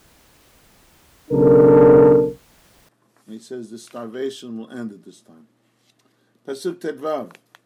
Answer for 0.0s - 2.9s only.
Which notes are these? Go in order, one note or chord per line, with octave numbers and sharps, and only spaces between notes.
B1 C#3 D4 A4 A#4